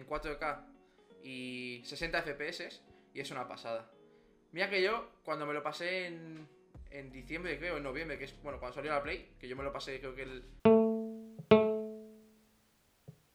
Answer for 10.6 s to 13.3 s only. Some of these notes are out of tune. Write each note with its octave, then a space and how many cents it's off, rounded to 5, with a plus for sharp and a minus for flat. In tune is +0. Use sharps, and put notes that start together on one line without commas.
A3 +20
A3 -20